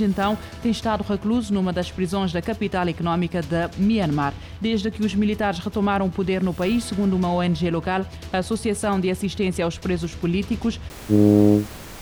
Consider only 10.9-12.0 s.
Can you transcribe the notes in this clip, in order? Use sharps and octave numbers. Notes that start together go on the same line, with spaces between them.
G#2